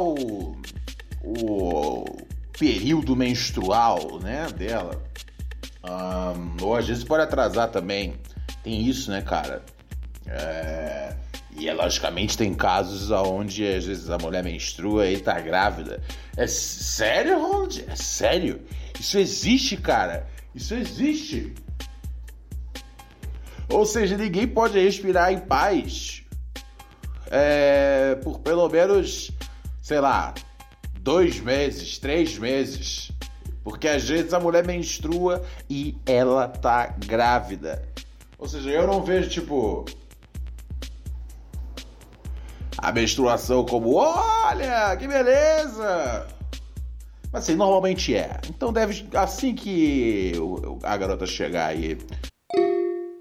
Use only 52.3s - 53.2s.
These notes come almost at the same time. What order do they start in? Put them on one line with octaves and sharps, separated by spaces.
F5 G4 F4